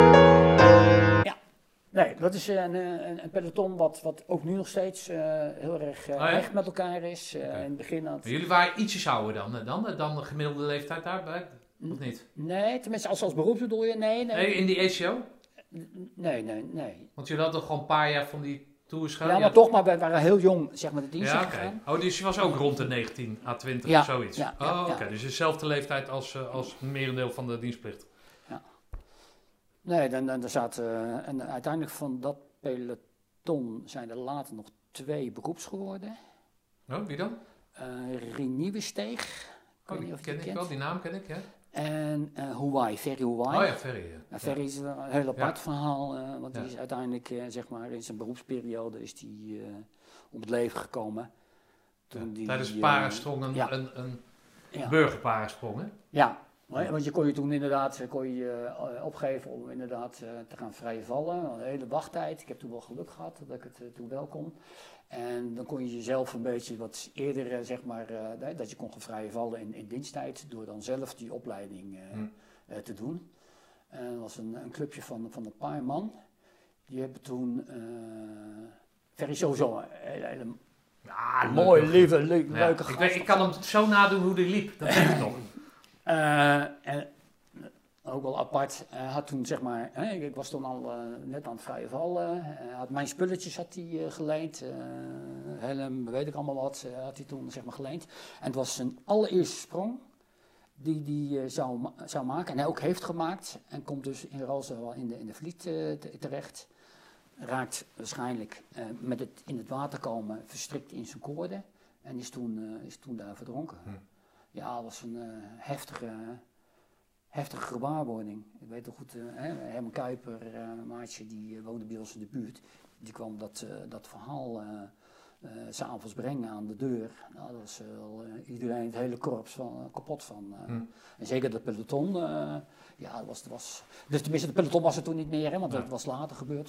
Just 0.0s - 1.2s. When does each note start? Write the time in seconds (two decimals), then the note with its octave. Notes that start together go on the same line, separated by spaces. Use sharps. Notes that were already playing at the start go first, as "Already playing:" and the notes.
Already playing: E2 E3 G#4 A#4
0.14 C#5
0.58 G#2 E3 C5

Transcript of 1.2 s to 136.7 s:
Nee, dat is een, eh, een, een peloton wat, wat ook nu nog steeds eh, heel erg Oh ja? hecht met elkaar is. In het begin had... maar jullie waren ietsjes ouder dan, dan, dan de gemiddelde leeftijd daarbij? Of niet? Nee, tenminste als, als beroep bedoel je? Nee, nee. Nee, in die ACO? Nee, nee, nee. Want jullie hadden gewoon een paar jaar van die tours Ja, maar toch, maar we waren heel jong, zeg maar, de dienst Ja, oké. gegaan. Oh, dus je was ook rond de 19 à 20 Ja, of zoiets? ja, oh, ja. oké. Dus dezelfde leeftijd als, als merendeel van de dienstplicht. Nee, dan, dan, er zaten, eh, en uiteindelijk van dat peloton zijn er later nog twee beroeps geworden. Oh, wie dan? Eh Renieuwesteeg, ik Oh, die ken ik kent. wel, die naam ken ik, ja. En eh Hawaii, Ferry Hawaii. Oh ja, Ferry. ja. Nou, Ferry is een heel apart Ja. verhaal, eh, want Ja. die is uiteindelijk, eh, zeg maar, in zijn beroepsperiode is die eh, om het leven gekomen. Toen die, Tijdens eh, Parasprong een, ja. een, een ja. burgerparasprong, hè? Ja, want je kon je toen inderdaad eh, kon je, eh, opgeven om inderdaad eh, te gaan vrije vallen. Een hele wachttijd. Ik heb toen wel geluk gehad dat ik het toen wel kon. En dan kon je jezelf een beetje wat eerder, zeg maar, eh, dat je kon gaan vrije vallen in, in diensttijd. Door dan zelf die opleiding eh, Hm. eh, te doen. En dat was een, een clubje van, van een paar man. Die hebben toen, eh Ferry sowieso een joh. lieve, le- Ja, leuke ik, weet, ik kan hem zo nadoen hoe die liep. Dat weet ik nog. Eh, en ook wel apart. Hij had toen zeg maar, ik was toen al eh, net aan het vrije vallen. Had mijn spulletjes had hij eh, geleend. eh, helm, weet ik allemaal wat, eh, had hij toen zeg maar geleend. En het was zijn allereerste sprong die hij zou, zou maken. En hij ook heeft gemaakt. En komt dus in Roosendaal in de, in de Vliet eh, te- terecht. Raakt waarschijnlijk eh, met het in het water komen verstrikt in zijn koorden. En is toen, eh, is toen daar verdronken. Hm. Ja, dat was een eh, heftige, heftige gewaarwording. Ik weet nog goed, eh, hè, Herman Kuiper, eh, een maatje, die woonde bij ons in de buurt. Die kwam dat, dat verhaal s'avonds brengen aan de deur. Nou, dat was iedereen, het hele korps, van, kapot van. eh. Hm. En zeker dat peloton, ja, dat was, dat was... Dus tenminste, het peloton was er toen niet meer, hè, want dat was later gebeurd